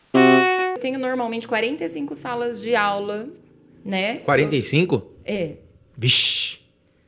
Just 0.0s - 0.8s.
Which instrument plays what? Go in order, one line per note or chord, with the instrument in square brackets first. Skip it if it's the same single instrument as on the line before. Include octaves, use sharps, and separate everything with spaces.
[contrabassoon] C3 [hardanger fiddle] F#4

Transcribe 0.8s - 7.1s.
tenho normalmente 45 salas de aula, né? 45? É, Vixe.